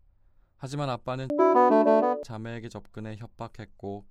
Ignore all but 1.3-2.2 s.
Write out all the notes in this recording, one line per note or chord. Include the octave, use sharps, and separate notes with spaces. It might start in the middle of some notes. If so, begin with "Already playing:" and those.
Already playing: D4 D5
E4 F#4
B3 B5
A3 D4
A3 D5
B3 A4